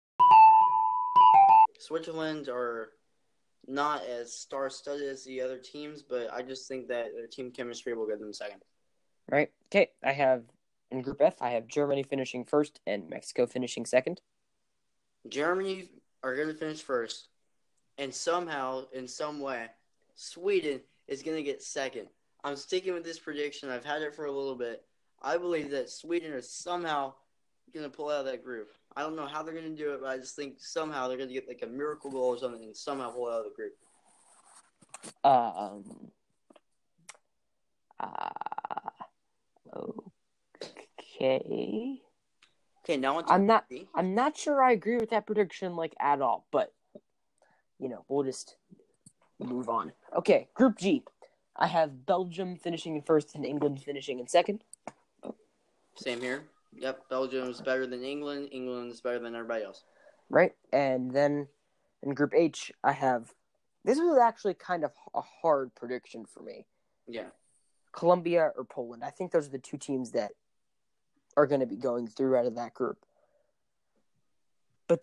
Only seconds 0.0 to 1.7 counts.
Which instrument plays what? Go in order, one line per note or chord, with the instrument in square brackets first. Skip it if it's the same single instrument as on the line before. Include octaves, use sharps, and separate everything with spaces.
[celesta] B5
A5
B5
B5
A5
G5
A5